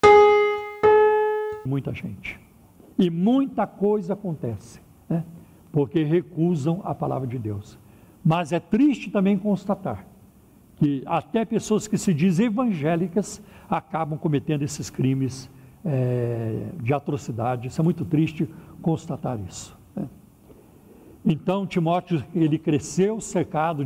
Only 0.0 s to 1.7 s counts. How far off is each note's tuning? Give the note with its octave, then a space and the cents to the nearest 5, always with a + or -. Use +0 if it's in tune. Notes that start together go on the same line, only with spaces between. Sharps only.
G#4 +0
G#4 +45